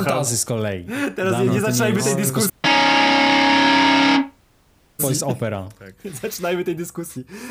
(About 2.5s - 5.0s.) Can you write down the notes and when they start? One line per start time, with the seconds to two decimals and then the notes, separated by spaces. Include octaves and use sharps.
2.65 C#4 D#4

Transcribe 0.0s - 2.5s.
fantazy z kolei. Teraz Dla nie- zaczynajmy tej jest dyskusji.